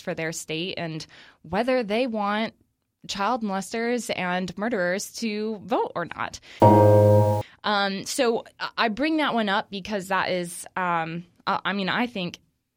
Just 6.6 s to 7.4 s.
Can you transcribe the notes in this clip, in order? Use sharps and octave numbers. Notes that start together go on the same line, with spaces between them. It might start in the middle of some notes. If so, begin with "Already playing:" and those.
G#2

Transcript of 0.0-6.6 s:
for their state and whether they want child molesters and murderers to vote or not.